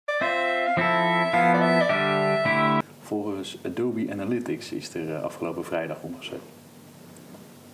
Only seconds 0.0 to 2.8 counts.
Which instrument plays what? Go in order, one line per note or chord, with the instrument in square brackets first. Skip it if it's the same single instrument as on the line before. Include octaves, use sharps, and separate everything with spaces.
[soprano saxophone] D5
[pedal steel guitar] C4 F4 C5 [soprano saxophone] E5
[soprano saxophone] F5
[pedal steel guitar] F3 C4 E4 A4 [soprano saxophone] E5
[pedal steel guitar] F3 B3 E4 A4 [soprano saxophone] F5
[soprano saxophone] D5
E5
D5
[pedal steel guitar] D3 G3 D4 G4 [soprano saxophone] E5
[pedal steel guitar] D3 A3 E4 G4